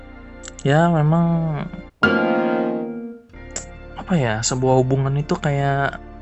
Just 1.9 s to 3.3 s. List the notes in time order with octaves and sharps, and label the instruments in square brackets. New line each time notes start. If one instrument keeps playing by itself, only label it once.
[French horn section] D#3 F3 C#4 [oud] A#3 B3 [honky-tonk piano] F6